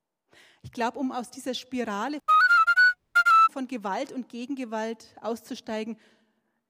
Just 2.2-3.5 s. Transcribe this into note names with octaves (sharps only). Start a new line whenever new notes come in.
D#6
F#6
F6
E6
F6
F#6
F6
F6
E6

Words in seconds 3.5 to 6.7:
von Gewalt und Gegengewalt auszusteigen,